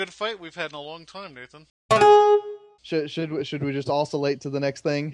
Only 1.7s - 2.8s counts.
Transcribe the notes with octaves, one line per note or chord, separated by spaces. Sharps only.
A3
G#3
G#4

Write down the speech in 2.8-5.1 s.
Should should we- should we just oscillate to the next thing?